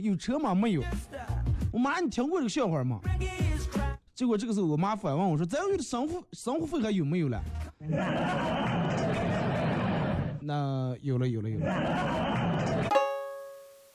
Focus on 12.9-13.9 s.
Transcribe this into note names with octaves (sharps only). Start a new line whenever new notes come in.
G#4 C#5